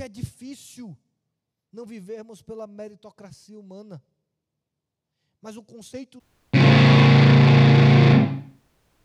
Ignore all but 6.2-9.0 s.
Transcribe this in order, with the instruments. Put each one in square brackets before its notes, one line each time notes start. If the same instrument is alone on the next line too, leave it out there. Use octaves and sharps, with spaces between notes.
[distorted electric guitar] A2 C#3